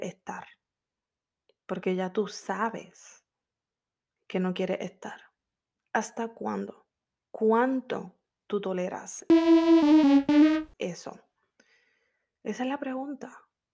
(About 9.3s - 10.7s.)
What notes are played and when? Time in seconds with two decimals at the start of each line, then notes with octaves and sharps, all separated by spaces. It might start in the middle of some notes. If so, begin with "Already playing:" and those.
Already playing: E4
9.82 D4
9.92 D#4
10.03 C#4
10.29 D4
10.42 D#4